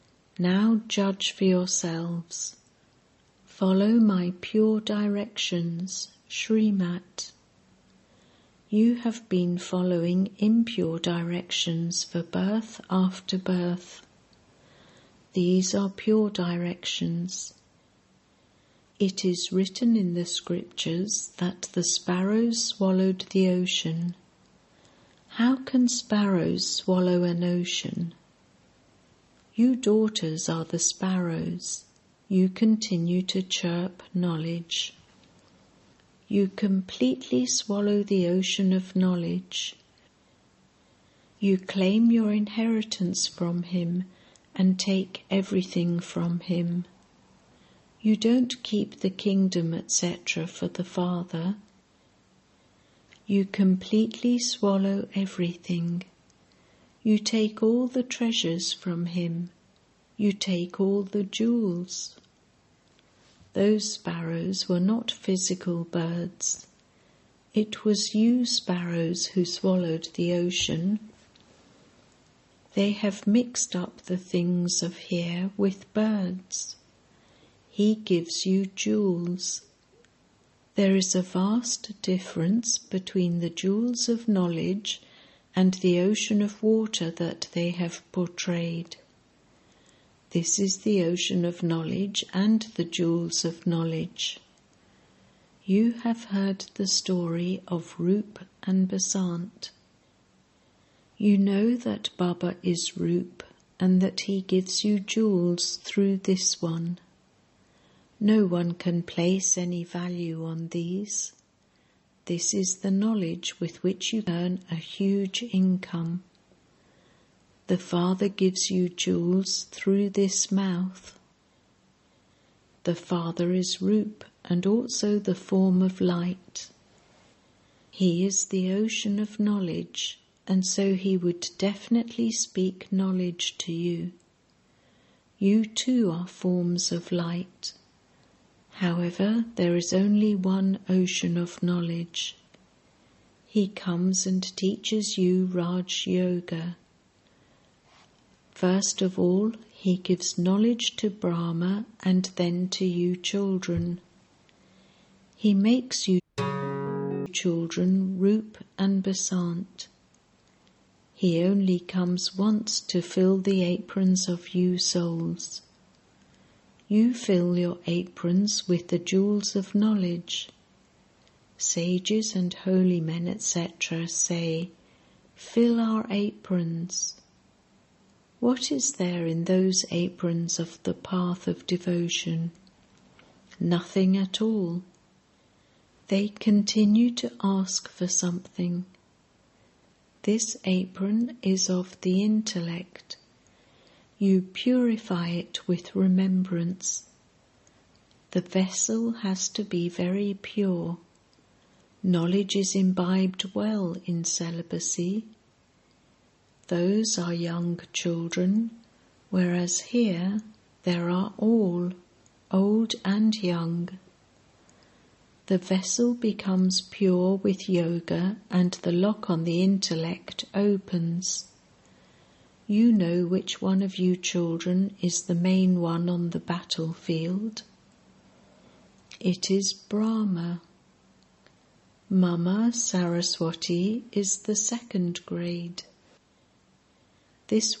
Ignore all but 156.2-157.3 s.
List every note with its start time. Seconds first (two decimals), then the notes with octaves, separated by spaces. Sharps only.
156.38 C#3 F#3
156.62 C#4
156.86 A#3
157.11 F#4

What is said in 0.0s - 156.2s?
Now judge for yourselves. Follow my pure directions, Srimat. You have been following impure directions for birth after birth. These are pure directions. It is written in the scriptures that the sparrows swallowed the ocean. How can sparrows swallow an ocean? You daughters are the sparrows. You continue to chirp knowledge. You completely swallow the ocean of knowledge. You claim your inheritance from him and take everything from him. You don't keep the kingdom, etc., for the Father. You completely swallow everything. You take all the treasures from him. You take all the jewels. Those sparrows were not physical birds. It was you, sparrows, who swallowed the ocean they have mixed up the things of here with birds. He gives you jewels. There is a vast difference between the jewels of knowledge and the ocean of water that they have portrayed. This is the ocean of knowledge and the jewels of knowledge. You have heard the story of Roop and Basant. You know that Baba is Roop and that he gives you jewels through this one. No one can place any value on these. This is the knowledge with which you earn a huge income. The Father gives you jewels through this mouth. The Father is Rup and also the form of light. He is the ocean of knowledge and so he would definitely speak knowledge to you. You too are forms of light. However, there is only one ocean of knowledge. He comes and teaches you Raj Yoga. First of all, he gives knowledge to Brahma and then to you children. He makes you